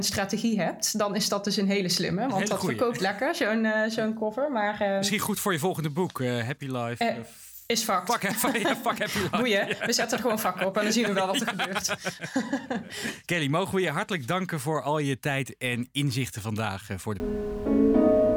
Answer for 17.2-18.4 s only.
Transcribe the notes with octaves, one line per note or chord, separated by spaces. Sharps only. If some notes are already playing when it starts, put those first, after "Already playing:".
Already playing: G#3 B3
A3 C#4
B3 D#4